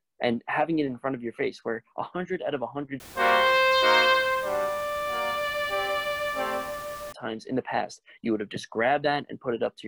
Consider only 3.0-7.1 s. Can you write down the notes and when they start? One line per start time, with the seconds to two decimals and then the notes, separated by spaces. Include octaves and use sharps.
3.18 G3 A#3 F#4 C5
3.81 A#3 D#4 F#4
4.45 G3 D4 F#4 D5
5.08 A#3 F#4
5.71 C4 G4
6.35 A3 C4 G4